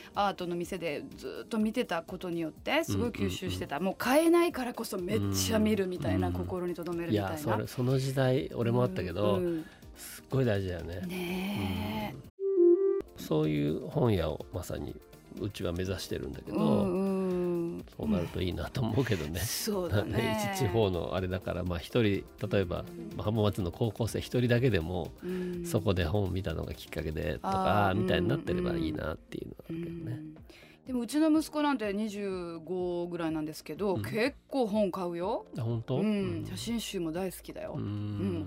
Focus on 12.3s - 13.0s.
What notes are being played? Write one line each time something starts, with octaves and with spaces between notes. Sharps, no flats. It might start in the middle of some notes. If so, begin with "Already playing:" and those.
G4
F4
G4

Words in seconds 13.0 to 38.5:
うん。そういう本屋をまさにうちは目指してるんだけえ、ど、うんうんそうなるといいなと思うけどね。そうだね。地方のあれだからまあ一人例えばまあ浜松の高校生一人だけでもうん。そこで本を見たのがきっかけでとあかーみたいになってればいいなっていうのはあうるけどね。ん でもうちの息子なんて25ぐらいなんですけど、うん。結構本買うよ、あ本当、うん、写真集も大好きだよ、ううんん。